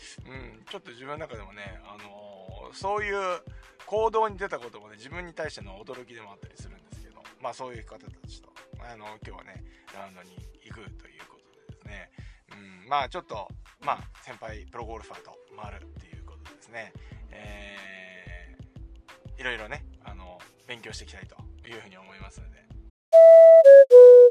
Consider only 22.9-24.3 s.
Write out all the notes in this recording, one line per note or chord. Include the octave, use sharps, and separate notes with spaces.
E5
C#5
B4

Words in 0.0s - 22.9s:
うん、ちょっと自分の中でもね、あのー、そういう行動に出たこともね、自分に対しての驚きでもあったりするんですけど、まあそういう方たちと、あの、今日はね、ラウンドに行くということでですね、うん、まあちょっと、まあ先輩プロゴルファーと回るっていうことですね、えー、いろいろね、あの、勉強していきたいというふうに思いますので、